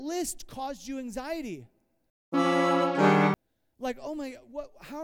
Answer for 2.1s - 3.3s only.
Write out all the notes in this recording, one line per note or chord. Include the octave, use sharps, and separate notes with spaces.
F3 C#4 B5 D6 E6
D#3 G3 D4 G#4 F#5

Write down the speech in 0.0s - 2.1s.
list caused you anxiety.